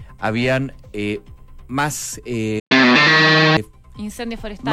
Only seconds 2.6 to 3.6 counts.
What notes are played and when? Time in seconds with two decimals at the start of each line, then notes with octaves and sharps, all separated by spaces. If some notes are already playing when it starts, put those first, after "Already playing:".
2.72 C3
2.83 B2
2.95 D3
3.07 D#3